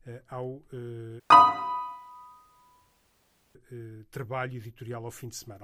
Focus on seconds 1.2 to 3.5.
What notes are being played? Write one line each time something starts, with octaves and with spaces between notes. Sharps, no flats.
B5 D#6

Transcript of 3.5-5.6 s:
trabalho editorial ao fim de semana.